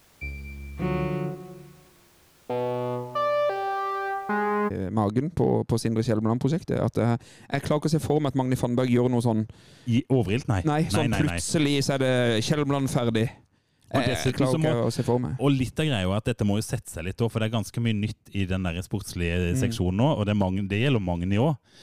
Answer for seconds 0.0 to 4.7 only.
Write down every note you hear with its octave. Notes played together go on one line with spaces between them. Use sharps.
C#2 D7
D3 F3 F#3
B2
D5
G4
G#3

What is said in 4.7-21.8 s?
magen på, på Sindre Kjelmeland-prosjektet at jeg, jeg klarer ikke å se for meg at Magni Fannberg gjør noe sånn i overilt, nei. Nei, sånn nei, nei. plutselig så er det Kjelmeland ferdig. Og Jeg, dessuten klarer må- ikke å se for meg. Og litt av greia er at dette må jo sette seg litt òg, for det er ganske mye nytt i den der sportslige seksjonen nå, og det, mange, det gjelder Magni òg.